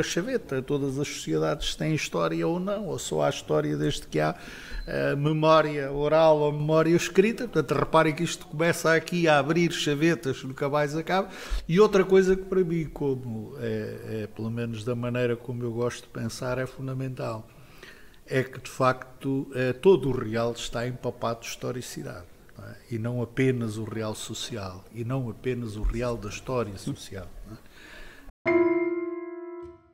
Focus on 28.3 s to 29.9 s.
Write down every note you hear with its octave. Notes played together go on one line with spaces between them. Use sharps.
E4 F4 C7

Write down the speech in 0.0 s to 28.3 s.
chaveta, todas as sociedades têm história ou não, ou só há história desde que há uh, memória oral ou memória escrita. Portanto, reparem que isto começa aqui a abrir chavetas, nunca mais acaba. E outra coisa que para mim, como é, é pelo menos da maneira como eu gosto de pensar, é fundamental, é que de facto é, todo o real está empapado de historicidade? E não apenas o real social, e não apenas o real da história social.